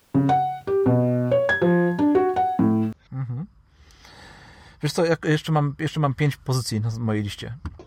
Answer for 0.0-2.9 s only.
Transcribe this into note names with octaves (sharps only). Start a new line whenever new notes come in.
C#3
F#5
G4
B2
C#5
G#6
F3
D4
F#4
F#5
A2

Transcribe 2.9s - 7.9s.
Mhm. Wiesz co, jak jeszcze, mam, jeszcze mam pięć pozycji na mojej liście.